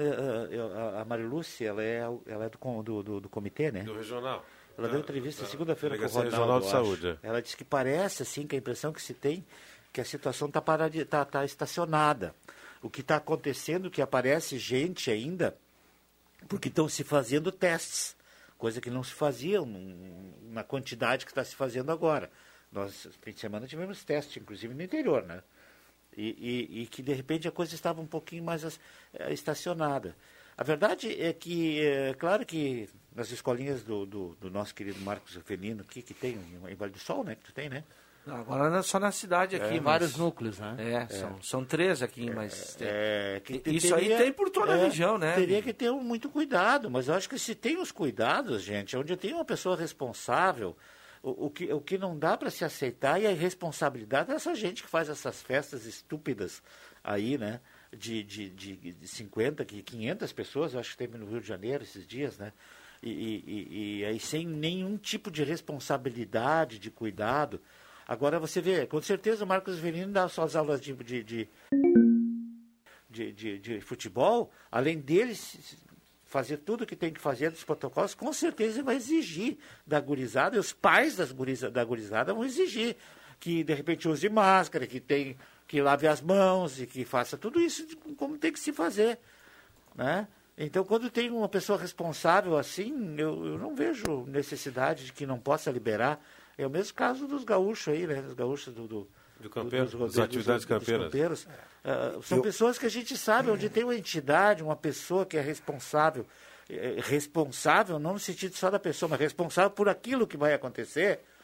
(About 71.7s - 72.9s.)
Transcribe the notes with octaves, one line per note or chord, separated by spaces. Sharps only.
C#4
F4
A#3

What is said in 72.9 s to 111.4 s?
de, de, de futebol, além deles fazer tudo o que tem que fazer dos protocolos, com certeza vai exigir da gurizada, e os pais das guriza, da gurizada vão exigir que de repente use máscara, que tem que lave as mãos e que faça tudo isso como tem que se fazer, né? Então, quando tem uma pessoa responsável assim, eu, eu não vejo necessidade de que não possa liberar. É o mesmo caso dos gaúchos aí, né? Os gaúchos do, do do campeiro, dos, dos, das atividades dos, campeiras. campeiros. Uh, são eu... pessoas que a gente sabe, onde tem uma entidade, uma pessoa que é responsável, é, responsável não no sentido só da pessoa, mas responsável por aquilo que vai acontecer,